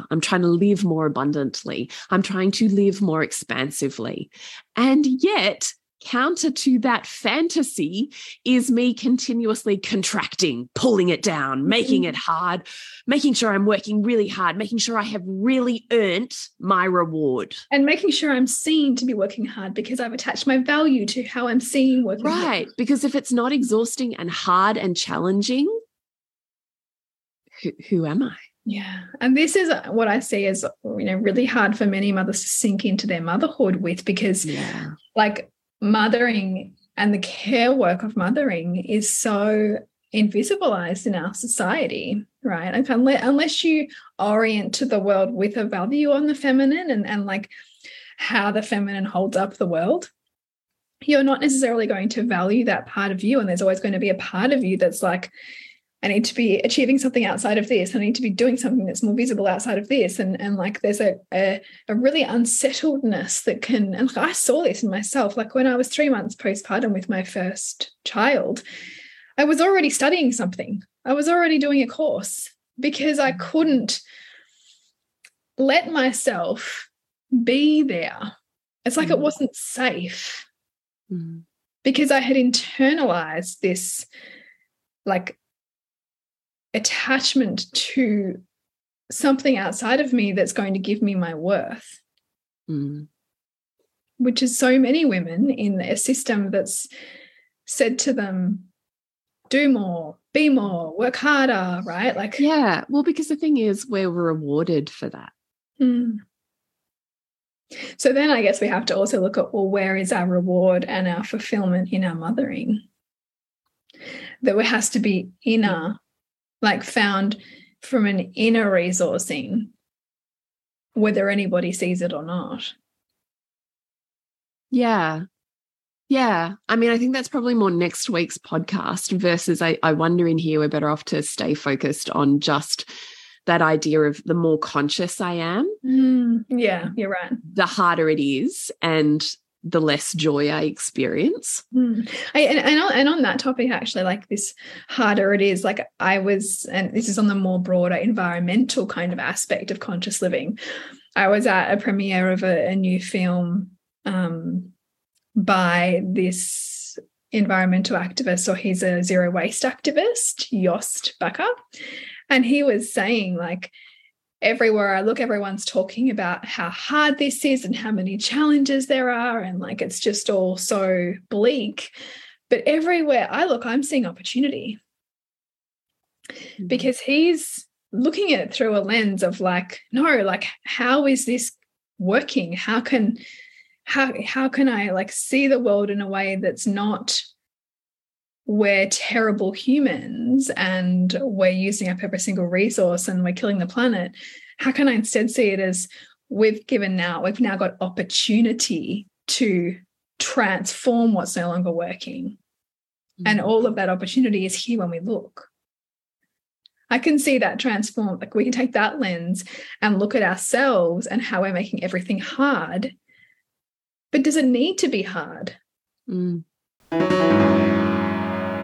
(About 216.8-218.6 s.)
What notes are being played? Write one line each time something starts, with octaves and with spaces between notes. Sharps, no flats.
E3
F#3
F#3
E3
G#2
F#2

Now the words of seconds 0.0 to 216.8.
I'm trying to live more abundantly. I'm trying to live more expansively. And yet, counter to that fantasy is me continuously contracting, pulling it down, making it mm-hmm. hard, making sure I'm working really hard, making sure I have really earned my reward. And making sure I'm seen to be working hard because I've attached my value to how I'm seen working right. Hard. Because if it's not exhausting and hard and challenging, who, who am I? Yeah. And this is what I see as, you know, really hard for many mothers to sink into their motherhood with because, yeah. like, mothering and the care work of mothering is so invisibilized in our society, right? Like unless, unless you orient to the world with a value on the feminine and, and like how the feminine holds up the world, you're not necessarily going to value that part of you. And there's always going to be a part of you that's like, I need to be achieving something outside of this. I need to be doing something that's more visible outside of this. And, and like there's a, a, a really unsettledness that can, and I saw this in myself. Like when I was three months postpartum with my first child, I was already studying something. I was already doing a course because I couldn't let myself be there. It's like mm. it wasn't safe mm. because I had internalized this like attachment to something outside of me that's going to give me my worth. Mm. Which is so many women in a system that's said to them, do more, be more, work harder, right? Like, yeah. Well, because the thing is, we're rewarded for that. Mm. So then I guess we have to also look at well, where is our reward and our fulfillment in our mothering? That it has to be inner, like found from an inner resourcing, whether anybody sees it or not. Yeah. Yeah. I mean, I think that's probably more next week's podcast versus I, I wonder in here we're better off to stay focused on just that idea of the more conscious I am. Mm, yeah, you're right. The harder it is and the less joy I experience. Mm. I, and, and, on, and on that topic, actually, like this harder it is, like I was, and this is on the more broader environmental kind of aspect of conscious living. I was at a premiere of a, a new film um, by this environmental activist, or he's a zero waste activist, Joost Bakker. And he was saying, like, everywhere I look, everyone's talking about how hard this is and how many challenges there are. And like, it's just all so bleak. But everywhere I look, I'm seeing opportunity mm-hmm. because he's looking at it through a lens of like, no, like, how is this working? How can, how, how can I like see the world in a way that's not we're terrible humans and we're using up every single resource and we're killing the planet how can i instead see it as we've given now we've now got opportunity to transform what's no longer working mm -hmm. and all of that opportunity is here when we look i can see that transform like we can take that lens and look at ourselves and how we're making everything hard but does it need to be hard mm.